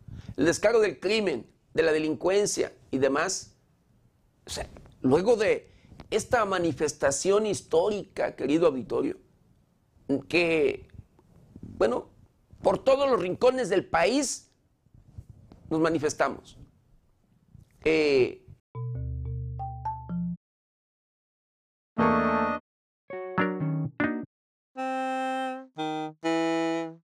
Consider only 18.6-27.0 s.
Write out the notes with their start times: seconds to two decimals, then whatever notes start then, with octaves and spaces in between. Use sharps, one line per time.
18.75 B2
18.95 D2
19.25 B2
19.59 G5
19.85 A5
20.09 F3
21.98 E2 A3 A#3 D4 D#5 C#6
23.10 F#4 C#5
23.38 F#3 D4 A#4
23.60 D#3 C#4
24.00 A#3 D4 D#4 F#4
24.77 C4
25.77 D#3
26.24 E3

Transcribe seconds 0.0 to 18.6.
el descargo del crimen, de la delincuencia y demás, o sea, luego de esta manifestación histórica, querido auditorio, que, bueno, por todos los rincones del país nos manifestamos, eh,